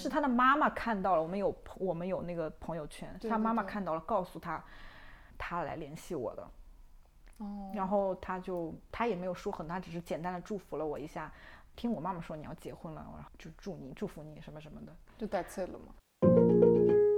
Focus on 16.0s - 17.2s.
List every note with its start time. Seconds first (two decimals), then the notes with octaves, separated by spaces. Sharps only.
16.22 A#1 A#2 F3 C5
16.37 A#4
16.49 G#4
16.62 A#4
16.76 G#4
16.89 G#4